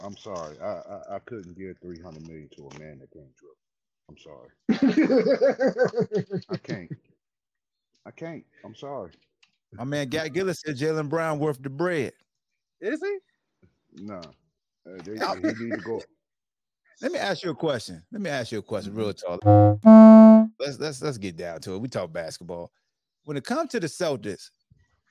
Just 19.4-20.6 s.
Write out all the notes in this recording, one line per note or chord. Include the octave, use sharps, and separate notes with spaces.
G#2
A3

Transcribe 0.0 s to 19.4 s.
I'm sorry. I, I I couldn't give three hundred million to a man that can't dribble. I'm sorry. I can't. I can't. I'm sorry. My man Gat Gillis said Jaylen Brown worth the bread. Is he? Nah. Uh, they, he need to go. Let me ask you a question. Let me ask you a question, real talk.